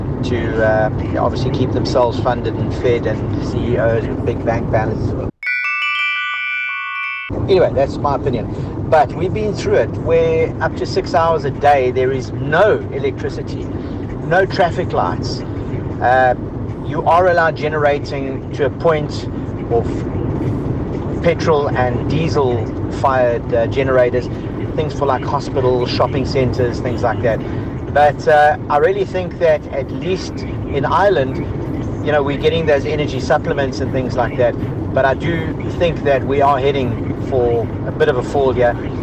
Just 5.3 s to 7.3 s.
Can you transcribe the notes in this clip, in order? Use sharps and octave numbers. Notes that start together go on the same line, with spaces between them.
C#7
F#6 B6 D7
D6 C#7 E7
D6 D7 F#7
G7
F#6 D7 F#7
F#6
D6
F#6
C#6
C#6
D7
F#6 C#7 E7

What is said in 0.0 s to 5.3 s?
to uh, obviously keep themselves funded and fed and CEOs with big bank balances.